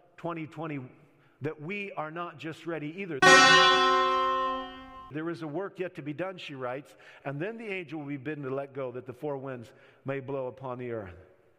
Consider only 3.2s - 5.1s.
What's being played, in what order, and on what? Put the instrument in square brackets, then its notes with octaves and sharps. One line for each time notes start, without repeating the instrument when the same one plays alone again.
[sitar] C4 F#4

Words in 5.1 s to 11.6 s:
There is a work yet to be done, she writes, and then the angel will be bidden to let go that the four winds may blow upon the earth.